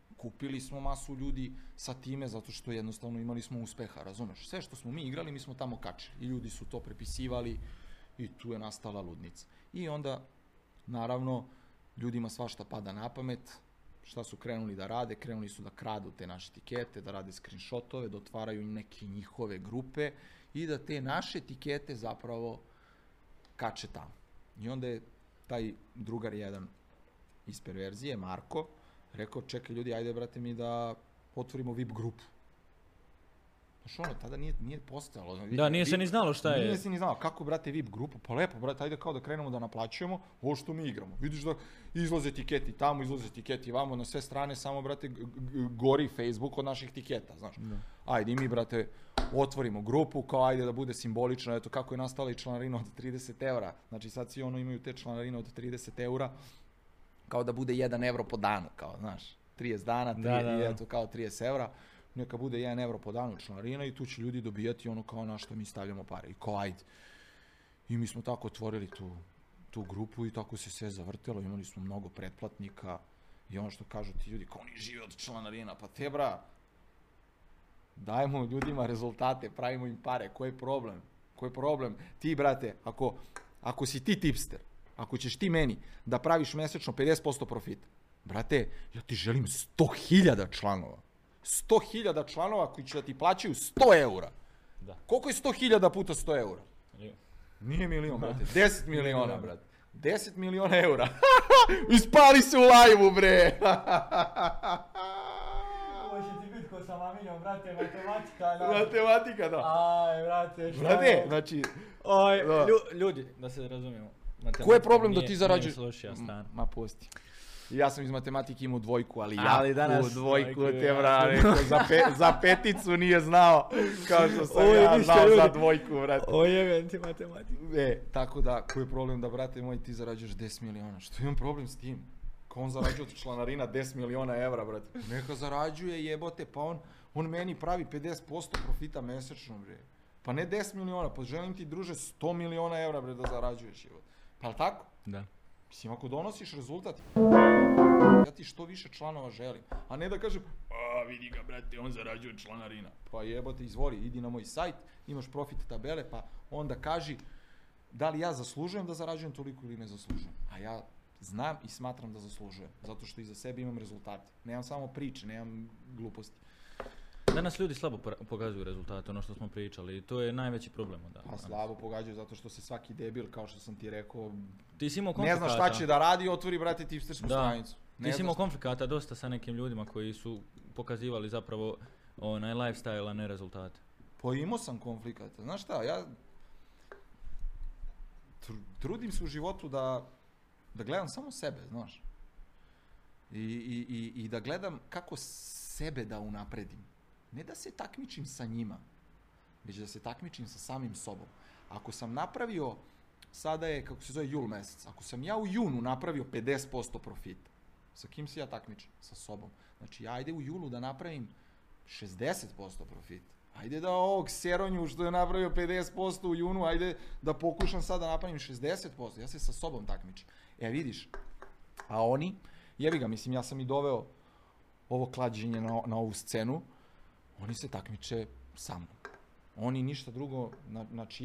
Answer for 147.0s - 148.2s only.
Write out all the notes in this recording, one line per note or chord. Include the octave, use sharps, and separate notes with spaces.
A3
D#4 F4 B4 C#5 D5
C4
C4 F4 F#4
G3 B3 D#4 B4